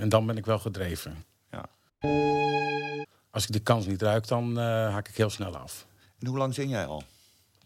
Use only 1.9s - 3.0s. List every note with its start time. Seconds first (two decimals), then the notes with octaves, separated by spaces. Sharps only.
2.04 D3 G#5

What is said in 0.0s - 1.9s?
En dan ben ik wel gedreven. Ja.